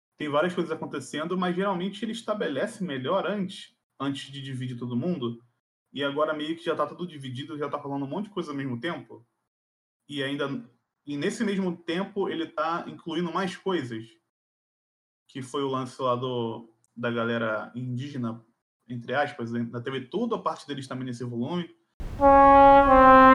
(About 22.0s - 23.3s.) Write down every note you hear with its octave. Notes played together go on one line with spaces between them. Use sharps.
C#4
C4